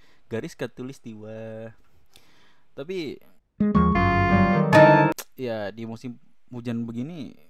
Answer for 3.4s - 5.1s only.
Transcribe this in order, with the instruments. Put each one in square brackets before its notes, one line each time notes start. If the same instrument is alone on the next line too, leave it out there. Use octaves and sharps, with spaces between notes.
[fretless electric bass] G#3
[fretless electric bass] D#2 F3 G#3 [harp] C#6
[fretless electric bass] G1 F#2 [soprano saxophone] F4 [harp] G#4
[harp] F#3 G3 B3
D#3 A4
[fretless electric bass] D3 [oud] E3 D#4 [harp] C4 F6 [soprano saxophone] A5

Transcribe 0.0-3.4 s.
garis katulistiwa. Tapi